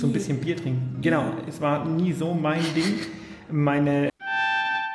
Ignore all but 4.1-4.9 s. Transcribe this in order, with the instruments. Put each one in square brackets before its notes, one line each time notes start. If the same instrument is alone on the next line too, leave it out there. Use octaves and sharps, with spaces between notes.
[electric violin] G5 A5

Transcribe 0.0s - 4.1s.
so ein bisschen Bier trinken. Genau, es war nie so mein Ding. Meine,